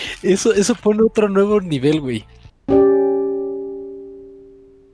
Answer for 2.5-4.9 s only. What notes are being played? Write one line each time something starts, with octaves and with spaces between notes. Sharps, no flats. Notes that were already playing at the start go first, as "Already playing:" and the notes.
C#4 G4 D5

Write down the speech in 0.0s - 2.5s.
eso, eso pone otro nuevo nivel, güey.